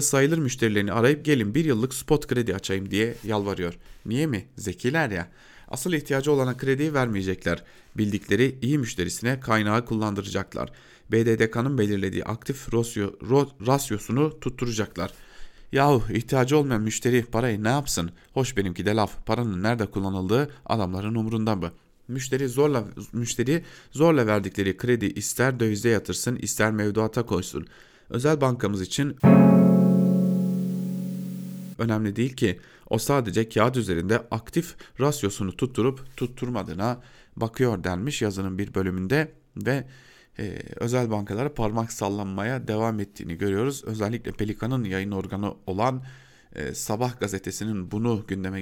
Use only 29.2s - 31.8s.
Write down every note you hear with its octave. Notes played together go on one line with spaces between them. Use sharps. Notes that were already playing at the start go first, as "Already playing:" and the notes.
C#3 F#3 A3 C4 C#4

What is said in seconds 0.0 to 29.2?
sayılır müşterilerini arayıp gelin bir yıllık spot kredi açayım diye yalvarıyor. Niye mi? Zekiler ya. Asıl ihtiyacı olana krediyi vermeyecekler. Bildikleri iyi müşterisine kaynağı kullandıracaklar. BDDK'nın belirlediği aktif rasyo, rasyosunu tutturacaklar.'' Yahu ihtiyacı olmayan müşteri parayı ne yapsın? Hoş benimki de laf. Paranın nerede kullanıldığı adamların umurunda mı? Müşteri zorla müşteri zorla verdikleri kredi ister dövize yatırsın ister mevduata koysun. Özel bankamız için